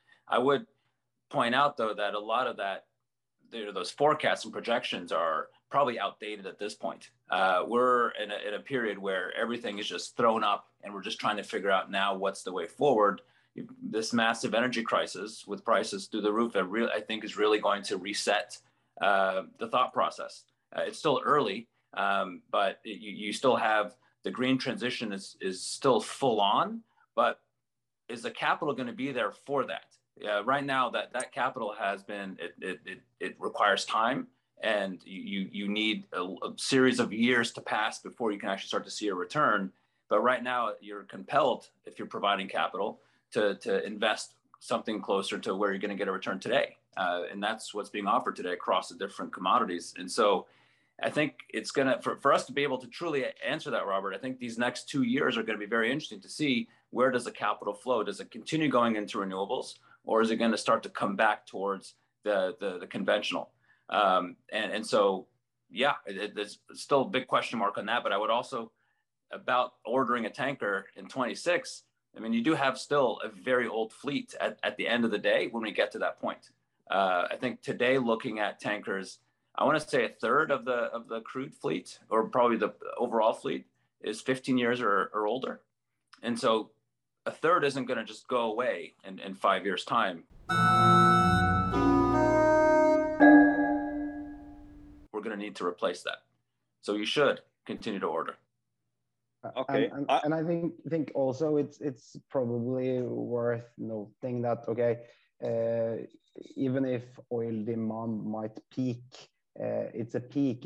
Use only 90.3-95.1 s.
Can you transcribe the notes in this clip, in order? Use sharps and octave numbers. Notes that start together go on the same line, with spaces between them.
A#2 F3 A3 F#5 A#5 E6
A#1 F#2
B3 C#4 F4 G4
D#4
D4 D5 F5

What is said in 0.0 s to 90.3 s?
I would point out though that a lot of that, you know, those forecasts and projections are probably outdated at this point. Uh, we're in a, in a period where everything is just thrown up, and we're just trying to figure out now what's the way forward. This massive energy crisis with prices through the roof, I think, is really going to reset uh, the thought process. Uh, it's still early, um, but you, you still have the green transition is is still full on, but is the capital going to be there for that? Yeah, right now that that capital has been it it it, it requires time and you you need a, a, series of years to pass before you can actually start to see a return. But right now, you're compelled, if you're providing capital, to to invest something closer to where you're going to get a return today, uh, and that's what's being offered today across the different commodities. And so, I think it's going to for, for us to be able to truly answer that, Robert. I think these next two years are going to be very interesting to see where does the capital flow. Does it continue going into renewables, or is it going to start to come back towards the the, the conventional? Um, and, and so, yeah, it, there's still a big question mark on that. But I would also, about ordering a tanker in 26, I mean, you do have still a very old fleet at, at the end of the day when we get to that point. Uh, I think today, looking at tankers, I want to say a third of the of the crude fleet, or probably the overall fleet, is 15 years or, or older. And so a third isn't going to just go away in, in five years' time.